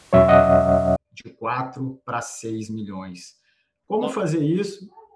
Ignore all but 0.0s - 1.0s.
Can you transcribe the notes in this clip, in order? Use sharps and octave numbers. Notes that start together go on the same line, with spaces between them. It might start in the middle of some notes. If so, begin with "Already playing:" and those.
E2 B2 F#3 C#4 C#5 E5
D#5 F#5